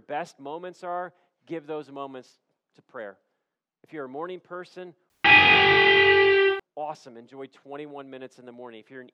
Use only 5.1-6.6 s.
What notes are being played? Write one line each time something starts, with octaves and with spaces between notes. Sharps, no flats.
G4 G#5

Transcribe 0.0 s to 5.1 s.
best moments are, give those moments to prayer. If you're a morning person,